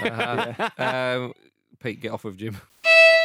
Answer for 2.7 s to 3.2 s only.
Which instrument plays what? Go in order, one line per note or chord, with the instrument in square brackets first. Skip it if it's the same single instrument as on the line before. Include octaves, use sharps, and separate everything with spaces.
[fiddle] E5